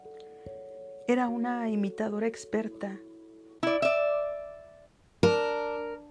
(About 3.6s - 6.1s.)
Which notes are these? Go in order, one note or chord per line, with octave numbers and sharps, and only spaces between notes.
E4 D5
D5 E5
D4 A#4